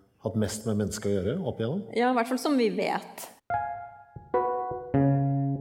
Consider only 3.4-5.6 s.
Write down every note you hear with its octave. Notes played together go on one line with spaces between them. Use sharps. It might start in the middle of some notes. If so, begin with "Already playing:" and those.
F5 G#5
F#4 B4
C#3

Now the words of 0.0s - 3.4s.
hatt mest med mennesket å gjøre opp igjennom? Ja, i hvert fall som vi vet.